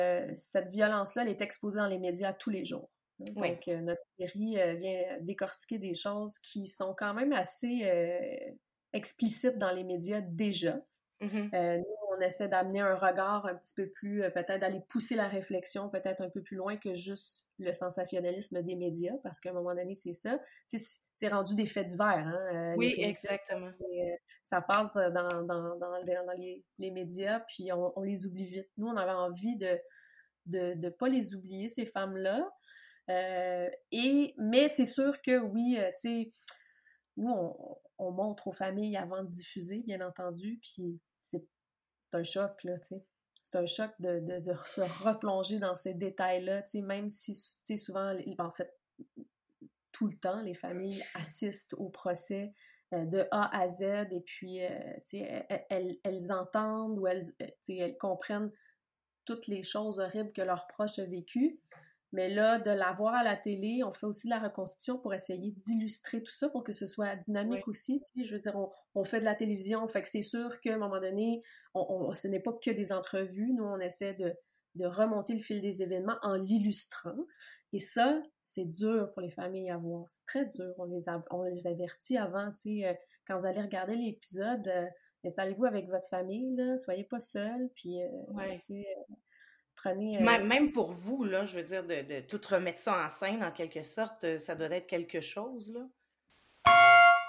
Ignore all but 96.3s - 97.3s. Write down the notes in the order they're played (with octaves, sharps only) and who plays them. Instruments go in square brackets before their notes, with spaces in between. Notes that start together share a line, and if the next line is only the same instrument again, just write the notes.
[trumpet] F5 [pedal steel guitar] C#6